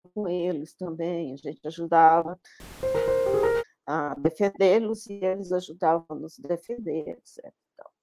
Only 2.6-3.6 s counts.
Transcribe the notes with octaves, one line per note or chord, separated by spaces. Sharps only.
C5
A#4
C5
G4
G#4
A#4